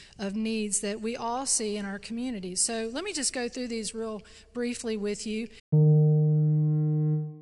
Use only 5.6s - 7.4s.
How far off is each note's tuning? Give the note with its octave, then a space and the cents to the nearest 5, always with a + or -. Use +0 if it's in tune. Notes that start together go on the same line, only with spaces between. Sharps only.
D#3 -35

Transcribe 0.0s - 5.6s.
of needs that we all see in our communities. So let me just go through these real briefly with you.